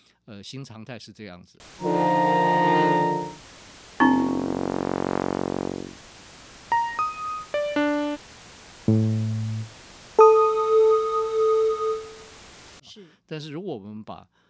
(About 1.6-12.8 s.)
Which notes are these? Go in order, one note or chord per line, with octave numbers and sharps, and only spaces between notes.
D3 D#3 F3 A#5
F#1 C4 D4 E4 C#6
A#5
D#6
D5
D4
A2
A4 D#6